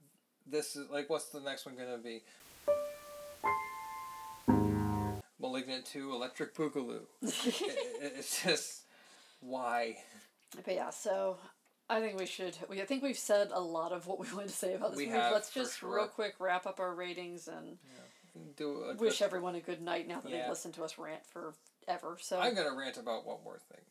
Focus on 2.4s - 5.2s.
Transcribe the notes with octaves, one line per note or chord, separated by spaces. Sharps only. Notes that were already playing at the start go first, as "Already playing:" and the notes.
D5
A5 C6 C7
D#2 G#2